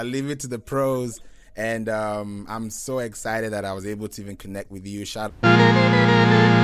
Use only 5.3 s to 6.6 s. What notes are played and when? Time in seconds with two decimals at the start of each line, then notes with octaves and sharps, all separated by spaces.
5.43 A#2 F3 G#3 F4
5.59 A#4
5.76 C5
5.93 B4
6.08 A#4
6.31 A4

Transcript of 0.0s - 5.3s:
leave it to the pros. And um, I'm so excited that I was able to even connect with you. Shout